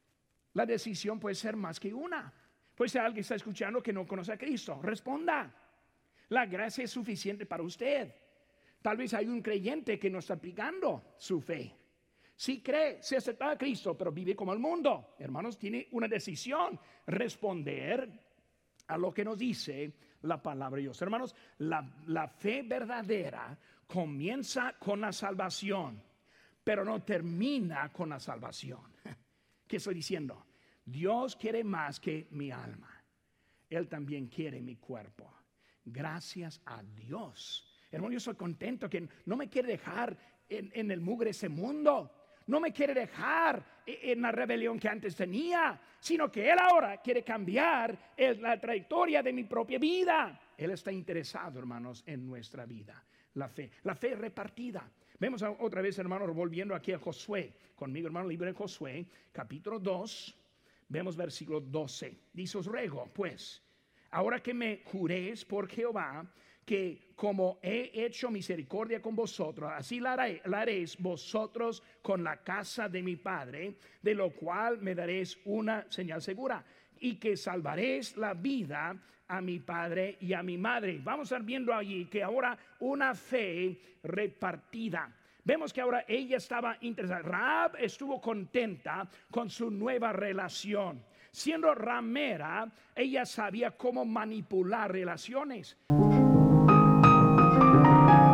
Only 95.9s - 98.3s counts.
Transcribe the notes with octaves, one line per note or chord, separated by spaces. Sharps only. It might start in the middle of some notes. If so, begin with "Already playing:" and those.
Already playing: D3
G#3
C4
D#3
D#3
G#3 D#6
C4
D#3 D#6
D#3
F3 D#6
C4
D6
D3
A#5
D3
F3 G#5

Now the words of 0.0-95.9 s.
La decisión puede ser más que una. Puede ser alguien que está escuchando que no conoce a Cristo. Responda. La gracia es suficiente para usted. Tal vez hay un creyente que no está aplicando su fe. Si cree, se acepta a Cristo, pero vive como el mundo. Hermanos, tiene una decisión. Responder a lo que nos dice la palabra de Dios. Hermanos, la, fe verdadera comienza con la salvación, pero no termina con la salvación. ¿Qué estoy diciendo? Dios quiere más que mi alma. Él también quiere mi cuerpo. Gracias a Dios. Hermano, yo soy contento que no me quiere dejar en, en el mugre ese mundo no me quiere dejar en la rebelión que antes tenía, sino que Él ahora quiere cambiar la trayectoria de mi propia vida. Él está interesado, hermanos, en nuestra vida. La fe, la fe repartida. Vemos otra vez, hermanos, volviendo aquí a Josué. Conmigo, hermano, libro de Josué, capítulo 2. Vemos versículo 12. Dice, os ruego, pues, ahora que me juréis por Jehová, que como he hecho misericordia con vosotros, así la, haréis vosotros con la casa de mi Padre, de lo cual me daréis una señal segura y que salvaréis la vida a mi padre y a mi madre. Vamos a estar viendo allí que ahora una fe repartida. Vemos que ahora ella estaba interesada. Raab estuvo contenta con su nueva relación. Siendo ramera, ella sabía cómo manipular relaciones.